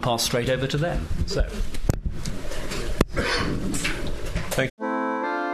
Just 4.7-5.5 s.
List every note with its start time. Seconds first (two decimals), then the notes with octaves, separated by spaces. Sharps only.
4.80 A3 C4 E4
5.22 D4 F4 A4 C5 F5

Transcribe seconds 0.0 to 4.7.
pass straight over to them. So. Thank